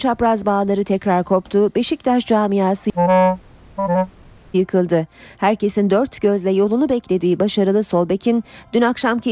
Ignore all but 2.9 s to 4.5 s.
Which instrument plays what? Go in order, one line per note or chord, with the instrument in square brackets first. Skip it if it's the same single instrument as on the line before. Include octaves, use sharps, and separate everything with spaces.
[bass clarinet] F3
F#3
G3
F3
F#3